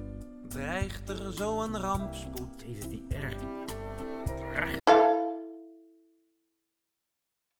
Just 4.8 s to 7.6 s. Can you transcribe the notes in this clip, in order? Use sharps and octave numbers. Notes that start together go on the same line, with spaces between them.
E4 A4 F5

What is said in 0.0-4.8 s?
dreigt er zo een rampspoed. Jezus, die erg.